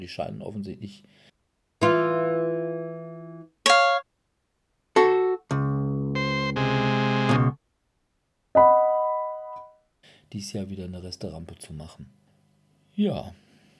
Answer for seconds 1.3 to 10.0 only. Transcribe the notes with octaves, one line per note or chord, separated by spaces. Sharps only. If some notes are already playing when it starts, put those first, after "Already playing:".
E3 F4
C#5 F5
F#4 A4
C#2
C5
C3 G#3
C#2 B2
D#5 F#5 B5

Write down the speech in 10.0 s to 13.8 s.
dieses Jahr wieder eine Resterampe zu machen. Ja,